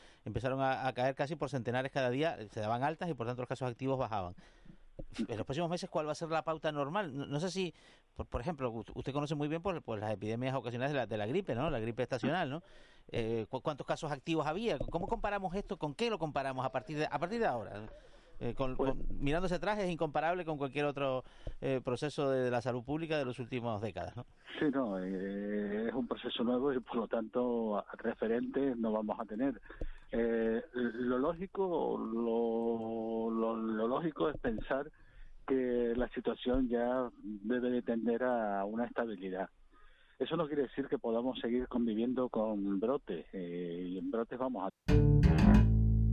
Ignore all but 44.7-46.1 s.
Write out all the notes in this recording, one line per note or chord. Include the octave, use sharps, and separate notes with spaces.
A1 D3
D#2 C#3
G#1 G3
A1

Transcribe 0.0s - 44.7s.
empezaron a, a caer casi por centenares cada día, se daban altas y por tanto los casos activos bajaban en los próximos meses cuál va a ser la pauta normal. No, sé si, por, por, ejemplo, usted conoce muy bien por, las epidemias ocasionales de la, de la, gripe, ¿no? La gripe estacional, ¿no? Eh, ¿Cuántos casos activos había? ¿Cómo comparamos esto? ¿Con qué lo comparamos a partir de, a partir de ahora? Eh, con, pues mirándose atrás es incomparable con cualquier otro eh, proceso de, la salud pública de las últimas décadas, ¿no? Sí, no, es un proceso nuevo y por lo tanto referentes no vamos a tener. Lo lógico, lo, lo lógico es pensar que la situación ya debe de tender a una estabilidad. Eso no quiere decir que podamos seguir conviviendo con brotes, eh, y brotes vamos a